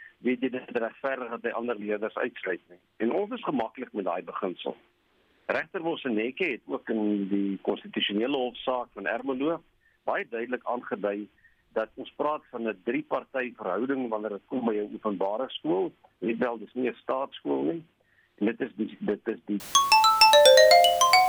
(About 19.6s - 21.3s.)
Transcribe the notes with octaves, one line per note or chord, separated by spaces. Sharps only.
C#6
A5
E6
A5
D5
C5
D#5
F5
F#7
C6
F#5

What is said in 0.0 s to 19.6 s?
weet jy dit regverdig dat hy ander leerders uitsluit nie. En ons is gemaklik met daai beginsel. Regter Moseneke het ook in die konstitusionele hofsaak van Ermelo baie duidelik aangedui dat ons praat van 'n drie-party verhouding wanneer dit kom by 'n openbare skool. Dit wel dis nie 'n staatsskool nie. En dit is die, dit is die